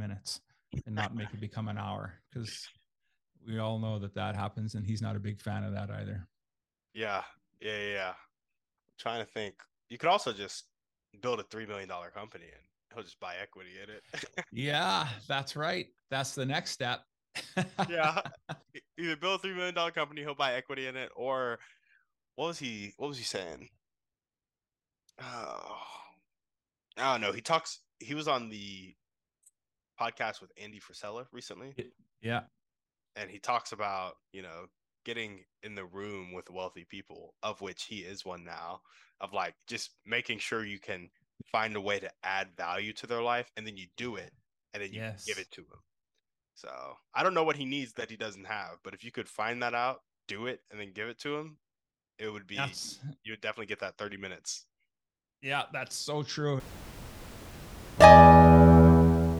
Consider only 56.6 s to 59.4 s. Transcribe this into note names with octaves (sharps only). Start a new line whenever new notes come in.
E2 D5 D#5 G#5